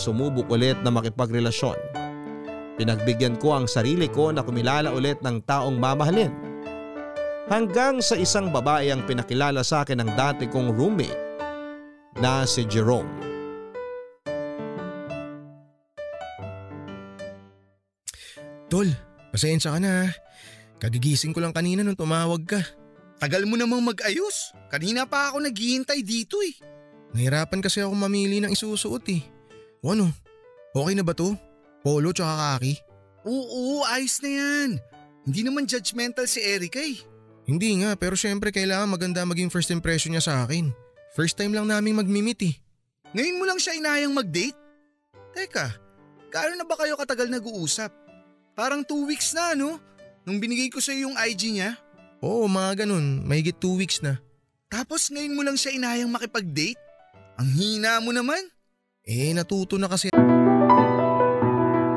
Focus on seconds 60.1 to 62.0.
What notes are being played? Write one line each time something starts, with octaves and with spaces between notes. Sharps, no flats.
B2 B3 E4
E4
G4
D5
B5
B2 B3 A5
E5
B4
B2 B3
E4
E4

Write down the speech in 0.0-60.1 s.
sumubok ulit na makipagrelasyon. Pinagbigyan ko ang sarili ko na kumilala ulit ng taong mamahalin. Hanggang sa isang babae ang pinakilala sa akin ng dati kong roommate na si Jerome. Tol, pasensya ka na. Kagigising ko lang kanina nung tumawag ka. Tagal mo namang mag-ayos. Kanina pa ako naghihintay dito eh. Nahirapan kasi ako mamili ng isusuot eh. O ano, okay na ba to? Polo tsaka kaki? Oo, ayos na yan. Hindi naman judgmental si Erica eh. Hindi nga pero syempre kailangan maganda maging first impression niya sa akin. First time lang namin magmimit eh. Ngayon mo lang siya inayang mag-date? Teka, gaano na ba kayo katagal nag-uusap? Parang two weeks na no? Nung binigay ko sa yung IG niya? Oo mga ganun, mahigit two weeks na. Tapos ngayon mo lang siya inayang makipag-date? Ang hina mo naman. Eh natuto na kasi